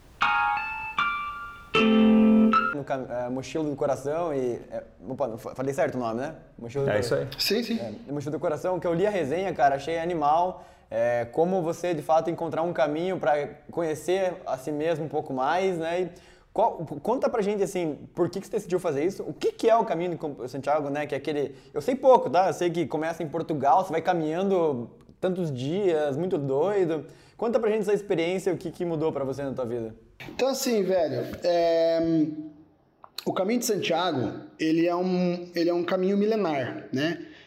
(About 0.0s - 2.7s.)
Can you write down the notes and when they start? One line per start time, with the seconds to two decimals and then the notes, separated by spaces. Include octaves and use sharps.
0.22 G#5 A#5 C#6 D#6 F6
0.57 A5
0.99 D6 F6
1.75 A3 C4 G4 A4
2.53 E6 F6